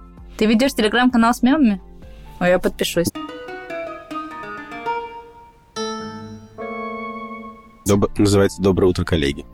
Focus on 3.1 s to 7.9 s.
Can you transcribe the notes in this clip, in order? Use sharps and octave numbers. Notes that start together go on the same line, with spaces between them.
D#4
B4
F#4
E4
D#5
D#4
A#2
G#3
D4
A#3
A#4
A3 A4
G#1 G#2
A3 A#3 C#5 C#6